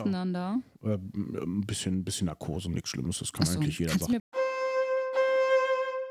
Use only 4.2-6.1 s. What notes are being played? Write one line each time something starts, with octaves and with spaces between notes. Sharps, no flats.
C5
C5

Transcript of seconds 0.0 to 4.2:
du dann da? Äh, ein bisschen, bisschen Narkose, nichts Schlimmes, das kann Achso, eigentlich jeder Kannst du mir